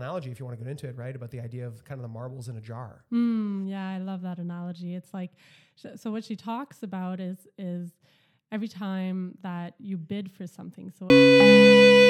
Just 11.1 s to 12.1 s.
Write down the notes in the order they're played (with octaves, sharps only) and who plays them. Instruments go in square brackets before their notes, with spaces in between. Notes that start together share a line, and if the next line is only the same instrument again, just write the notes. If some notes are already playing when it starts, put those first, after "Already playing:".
Already playing: [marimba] C#3 C#4 [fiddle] B4
[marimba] G#3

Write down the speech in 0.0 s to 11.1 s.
analogy, if you want to get into it, right? About the idea of kind of the marbles in a jar. Mm, yeah, I love that analogy. It's like, so what she talks about is is every time that you bid for something, so